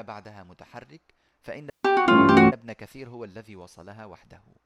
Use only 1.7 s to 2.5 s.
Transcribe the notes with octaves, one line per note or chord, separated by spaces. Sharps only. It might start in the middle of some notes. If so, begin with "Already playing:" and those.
G4
F#4
G2 E3 A3 C#4 F4
G4
F#4